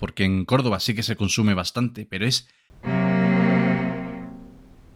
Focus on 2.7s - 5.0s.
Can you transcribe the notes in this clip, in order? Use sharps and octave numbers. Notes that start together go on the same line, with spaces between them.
C3 F#3 A#3